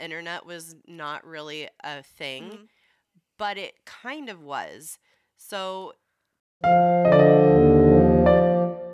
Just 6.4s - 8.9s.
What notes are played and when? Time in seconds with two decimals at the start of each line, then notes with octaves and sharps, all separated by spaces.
6.64 F3 F5
7.05 D3 D#5
7.12 D5
7.19 D#5
7.46 D#2
7.86 F3
8.26 D5